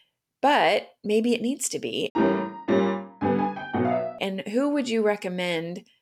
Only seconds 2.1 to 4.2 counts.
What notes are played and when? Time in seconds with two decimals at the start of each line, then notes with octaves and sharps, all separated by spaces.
2.15 A2 E3 G3 A#3 C#4 A#5
2.68 A#2 G3 A#3 C#4
3.21 D3 G3 B3 G#5
3.39 G#5
3.56 G5
3.73 B2 F#3 B3 F#5
3.85 F5
3.91 E5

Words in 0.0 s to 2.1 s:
but maybe it needs to be.